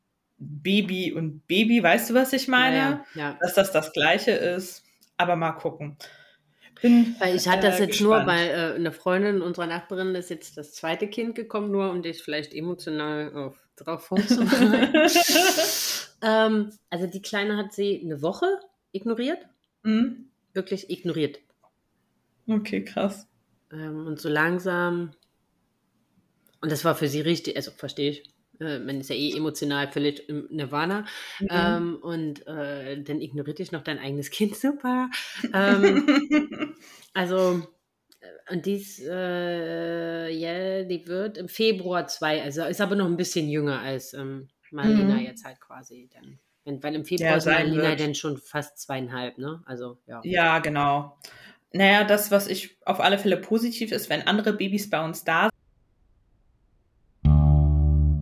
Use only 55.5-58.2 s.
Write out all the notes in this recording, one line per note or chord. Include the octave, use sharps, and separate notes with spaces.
D2